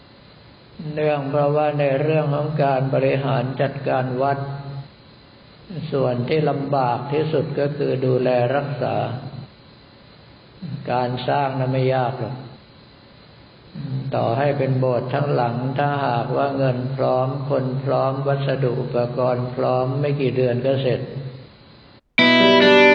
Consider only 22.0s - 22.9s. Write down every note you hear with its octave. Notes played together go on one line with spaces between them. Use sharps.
B2 E4
G3
G3 D4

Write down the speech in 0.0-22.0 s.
เนื่องเพราะว่าในเรื่องของการบริหารจัดการวัดส่วนที่ลำบากที่สุดก็คือดูแลรักษาการสร้างนั้นไม่ยากหรอกต่อให้เป็นโบสถ์ทั้งหลังถ้าหากว่าเงินพร้อม คนพร้อมวัสดุอุปกรณ์พร้อมไม่กี่เดือนก็เสร็จ